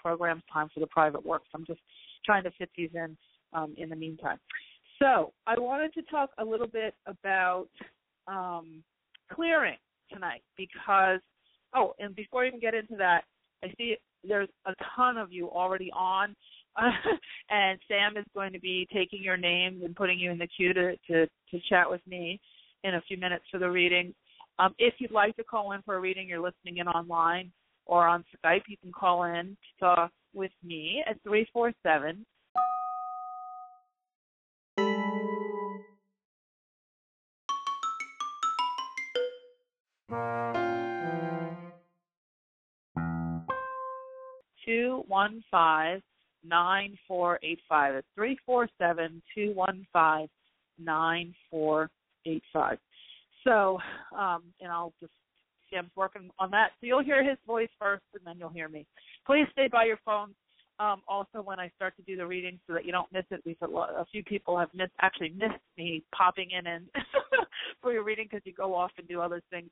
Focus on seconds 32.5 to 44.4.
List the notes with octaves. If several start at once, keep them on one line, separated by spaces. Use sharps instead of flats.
F#5 D#6
G3 G#3 A4 B5
C#6
C#6
E6
C#7
D6
E6
B5
C6
C7
B4
A#2 A#3
C#4 F4 G5
E3 F3
E2
C5